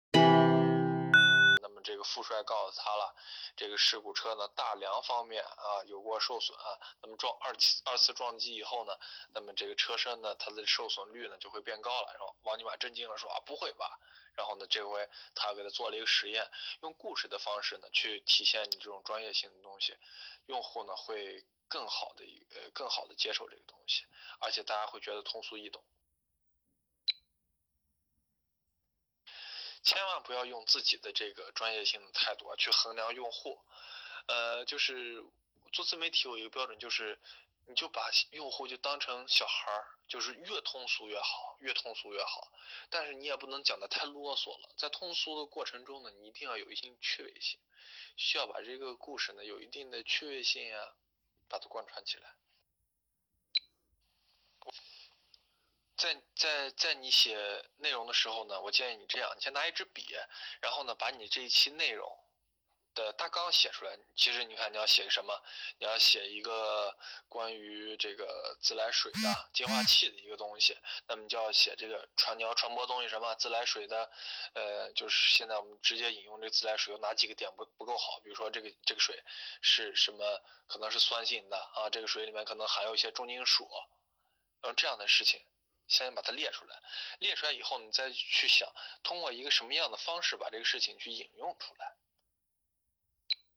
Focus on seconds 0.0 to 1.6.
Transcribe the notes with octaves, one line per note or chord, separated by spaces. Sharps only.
C3 E3 B5
F#6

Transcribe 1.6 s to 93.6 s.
那么这个富帅告诉他了，这个事故车呢，大梁方面啊有过受损啊，那么撞二次二次撞击以后呢，那么这个车身呢，它的受损率呢就会变高了。然后王尼玛震惊了，说啊，不会吧？然后呢，这回他给他做了一个实验，用故事的方式呢，去体现你这种专业性的东西，用户呢会。更好的一呃，更好的接受这个东西，而且大家会觉得通俗易懂。千万不要用自己的这个专业性的态度啊去衡量用户，呃，就是做自媒体有一个标准，就是你就把用户就当成小孩儿，就是越通俗越好，越通俗越好。但是你也不能讲的太啰嗦了，在通俗的过程中呢，你一定要有一定趣味性，需要把这个故事呢有一定的趣味性呀。把它贯穿起来，在在在你写内容的时候呢，我建议你这样：你先拿一支笔，然后呢，把你这一期内容。的大纲写出来，其实你看你要写什么？你要写一个关于这个自来水的净化器的一个东西，那么就要写这个传你要传播东西什么？自来水的，呃，就是现在我们直接引用这自来水有哪几个点不不够好？比如说这个这个水是什么？可能是酸性的啊，这个水里面可能含有一些重金属，嗯，这样的事情，先把它列出来，列出来以后，你再去想通过一个什么样的方式把这个事情去引用出来。